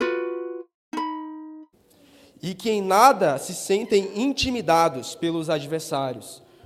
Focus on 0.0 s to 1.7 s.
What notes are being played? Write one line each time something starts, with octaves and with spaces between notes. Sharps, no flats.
F4 F#4 B4
D#4 B5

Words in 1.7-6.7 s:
E que em nada se sentem intimidados pelos adversários,